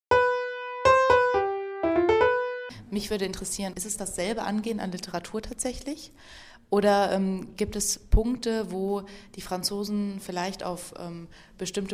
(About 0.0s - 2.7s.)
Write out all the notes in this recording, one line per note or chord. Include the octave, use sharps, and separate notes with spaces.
B4
C5
B4
G4
E4
F4
A4
B4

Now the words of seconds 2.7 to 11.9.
mich würde interessieren, ist es dasselbe Angehen an Literatur tatsächlich? Oder ähm, gibt es Punkte, wo die Franzosen vielleicht auf ähm, bestimmte